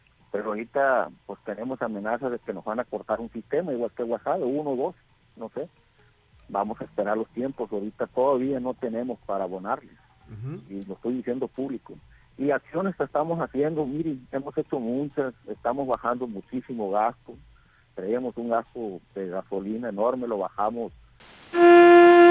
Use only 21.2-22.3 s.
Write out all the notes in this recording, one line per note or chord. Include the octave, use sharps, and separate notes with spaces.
F4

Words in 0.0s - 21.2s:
Pero ahorita, pues tenemos amenazas de que nos van a cortar un sistema, igual que Guasave, uno o dos, no sé. Vamos a esperar los tiempos, ahorita todavía no tenemos para abonarles. Y lo estoy diciendo público. Y acciones que estamos haciendo, miren, hemos hecho muchas, estamos bajando muchísimo gasto. Traíamos un gasto de gasolina enorme, lo bajamos